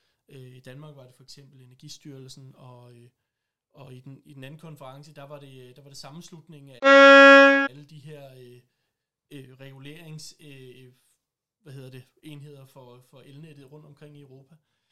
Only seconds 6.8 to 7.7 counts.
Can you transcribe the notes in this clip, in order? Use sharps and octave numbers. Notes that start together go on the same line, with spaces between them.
C#4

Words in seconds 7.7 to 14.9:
alle de her øh, øh, regulerings øh, øh hvad hedder det, enheder for, for elnettet rundt omkring i Europa.